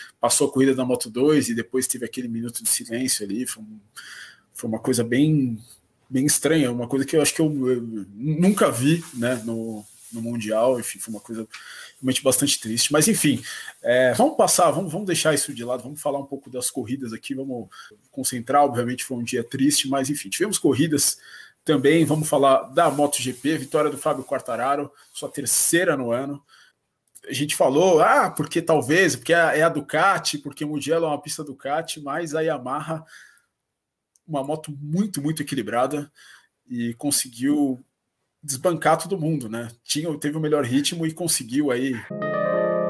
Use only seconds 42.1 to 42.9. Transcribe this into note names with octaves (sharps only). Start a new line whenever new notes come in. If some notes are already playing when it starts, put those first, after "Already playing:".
Already playing: D3 F3 G#3 D#5
D3 D#5
D5
C5
F3 G#3 D5